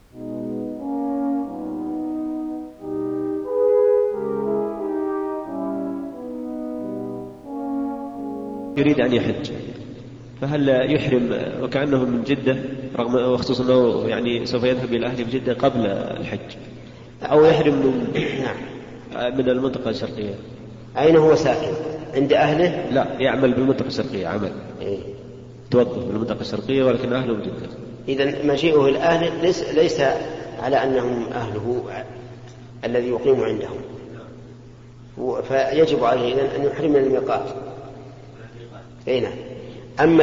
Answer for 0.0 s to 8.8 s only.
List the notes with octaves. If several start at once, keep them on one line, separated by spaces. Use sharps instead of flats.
B2 G#3 B3 D#4
A#3 C#4
A#2 G3 B3 D#4
B2 G3 D#4 G4
G#4 B4
C#3 G#3 G4 A#4
E4 G#4
D#4 G4
A#2 G3 C#4 E4
B3 D#4
B2 G3
A#3 C#4
A#2 G#3 A#3 C#4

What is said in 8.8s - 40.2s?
يريد أن يحج. فهل يحرم وكأنه من جدة رغم وخصوصا أنه يعني سوف يذهب إلى أهله بجدة قبل الحج؟ أو يحرم من نعم. من المنطقة الشرقية؟ أين هو ساكن؟ عند أهله؟ لا يعمل بالمنطقة الشرقية عمل. إيه؟ توظف بالمنطقة الشرقية ولكن أهله بجدة إذا مجيئه الأهل ليس, ليس على أنهم أهله الذي يقيم عندهم. فيجب عليه إذن أن يحرم من الميقات. أي نعم. أما